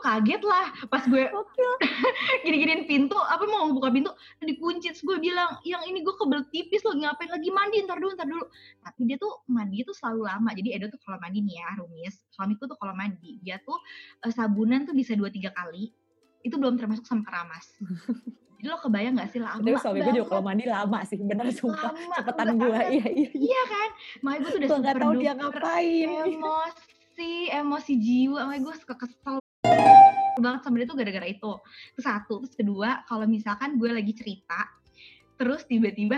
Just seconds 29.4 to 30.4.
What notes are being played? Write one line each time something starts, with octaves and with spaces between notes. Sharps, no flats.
F5
D#5
G#5
G5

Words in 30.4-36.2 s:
banget sama dia tuh gara-gara itu. Itu satu terus kedua kalau misalkan gue lagi cerita terus tiba-tiba